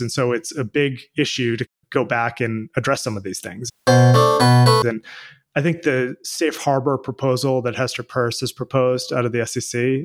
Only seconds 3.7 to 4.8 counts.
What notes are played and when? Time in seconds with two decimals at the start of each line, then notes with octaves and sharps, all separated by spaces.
3.87 B2 C5
4.14 A3 D4
4.40 B2 B4
4.66 A3 B4